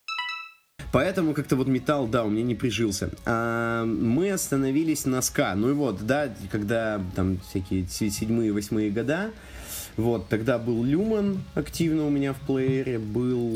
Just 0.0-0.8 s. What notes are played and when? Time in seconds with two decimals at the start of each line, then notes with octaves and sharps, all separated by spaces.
0.08 E6
0.18 B5
0.29 E6